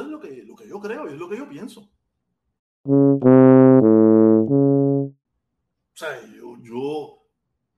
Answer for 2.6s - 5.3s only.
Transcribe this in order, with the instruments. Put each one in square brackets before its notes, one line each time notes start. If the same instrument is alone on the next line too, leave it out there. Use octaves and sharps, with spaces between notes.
[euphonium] C#3
C3
A2
C#3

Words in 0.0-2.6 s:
es lo que, lo que yo creo y es lo que yo pienso. O